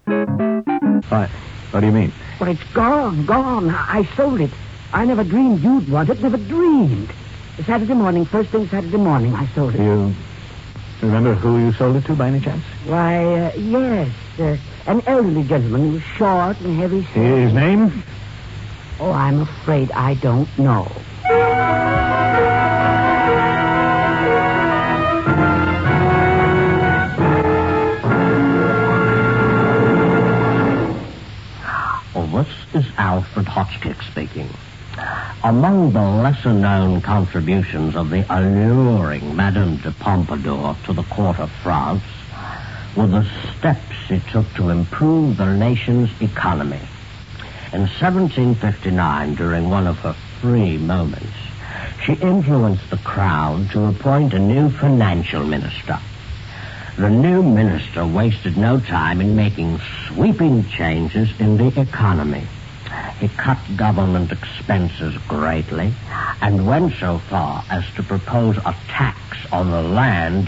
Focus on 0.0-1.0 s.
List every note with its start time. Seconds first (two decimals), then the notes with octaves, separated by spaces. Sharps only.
0.07 G#3 E4 G#4 C#5
0.27 G#2 C#3
0.39 A3 G4 E5
0.67 D4 F4 G5
0.82 G#3 B3 C#4 D4